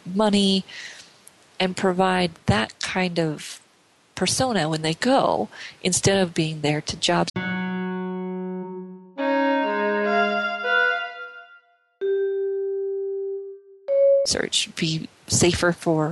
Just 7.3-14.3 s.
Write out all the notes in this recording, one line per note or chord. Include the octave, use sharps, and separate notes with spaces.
F#3
C#4 D#4
G#3
F5
B4 F5
G4
C#5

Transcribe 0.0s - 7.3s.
money and provide that kind of persona when they go instead of being there to job